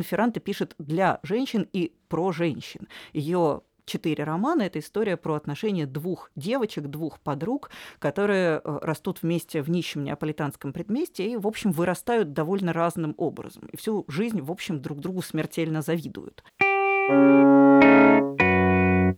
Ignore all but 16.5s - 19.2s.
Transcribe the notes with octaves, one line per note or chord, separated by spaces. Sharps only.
G4
C#3 C#4
A3 D#4
F#2 F#4 B4